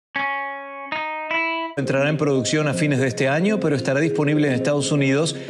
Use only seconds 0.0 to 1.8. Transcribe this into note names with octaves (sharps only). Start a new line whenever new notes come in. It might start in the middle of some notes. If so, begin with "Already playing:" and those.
C#4
D#4
E4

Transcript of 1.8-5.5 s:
entrará en producción a fines de este año, pero estará disponible en Estados Unidos